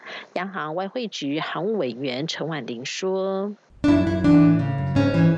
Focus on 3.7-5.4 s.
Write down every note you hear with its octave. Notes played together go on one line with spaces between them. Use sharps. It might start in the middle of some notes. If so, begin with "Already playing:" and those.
D4
F#2 E4
F#2 E4
E3 D4
A2
C#3
F#2
G#2 C#4
E3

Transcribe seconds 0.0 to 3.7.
央行外汇局行务委员陈婉玲说